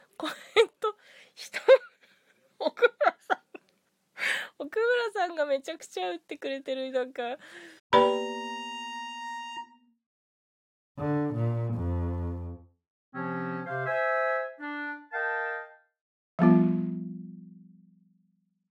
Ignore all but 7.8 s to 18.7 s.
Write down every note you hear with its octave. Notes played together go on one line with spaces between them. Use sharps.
A#3 B3 G4 B4 D5 G5 A#5 B5
D3
A#2
F2
C3 F3 C4 C#4
C3 C5 F5
C5 E5 G#5
D4
A#4 D#5 F5 G5 A5
F3 G3 B3 F4